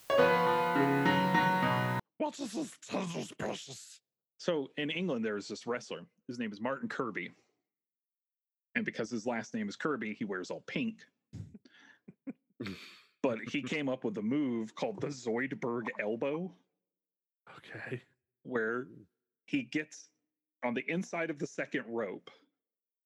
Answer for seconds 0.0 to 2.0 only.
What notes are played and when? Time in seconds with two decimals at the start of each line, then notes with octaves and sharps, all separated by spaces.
0.10 C#5
0.18 F3 B3 B4
0.47 F3
0.75 C#3
1.06 F#3
1.34 F#3
1.62 B2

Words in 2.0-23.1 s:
What is this? This precious. So in England, there's this wrestler. His name is Martin Kirby. And because his last name is Kirby, he wears all pink. but he came up with a move called the Zoidberg elbow, Okay. where he gets on the inside of the second rope